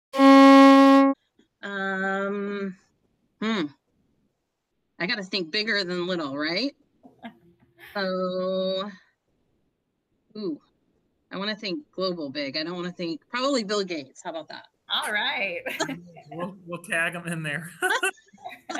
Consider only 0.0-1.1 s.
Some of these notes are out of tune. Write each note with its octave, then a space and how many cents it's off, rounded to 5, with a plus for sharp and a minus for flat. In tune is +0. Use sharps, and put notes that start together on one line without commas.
C#4 -30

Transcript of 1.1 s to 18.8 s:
um, hmm, I got to think bigger than little, right? so, ooh, I want to think global big. I don't want to think probably Bill Gates. How about that? All right. we'll, we'll tag him in there.